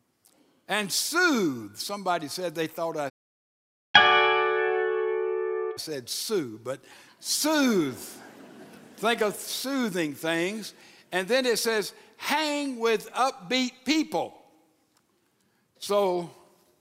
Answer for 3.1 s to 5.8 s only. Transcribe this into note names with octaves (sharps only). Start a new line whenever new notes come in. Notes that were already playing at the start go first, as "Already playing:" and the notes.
F#4 A4 D5 F#5 G#5